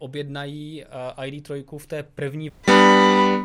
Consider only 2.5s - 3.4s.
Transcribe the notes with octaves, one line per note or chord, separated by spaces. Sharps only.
G3 B3 D4 B5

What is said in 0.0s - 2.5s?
objednají uh, ID3 v té první